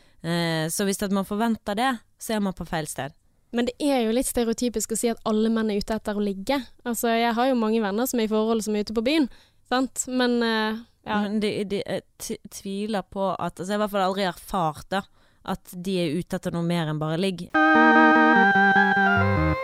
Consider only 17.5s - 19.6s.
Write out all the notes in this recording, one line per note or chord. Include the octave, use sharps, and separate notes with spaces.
D#4 G5
A#3
D#4
A#3
G3
G3
G3 G#5
G5
G3
F5
G2 C5
D#2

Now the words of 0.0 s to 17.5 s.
Eh, så hvis man forventer det, så er man på feil sted. Men det er jo litt stereotypisk å si at alle menn er ute etter å ligge. Altså, jeg har jo mange venner som er i forhold som er ute på byen, sant. Men eh, ja. Men de, de, jeg tviler på at Altså, jeg har i hvert fall aldri erfart da at de er ute etter noe mer enn bare ligg.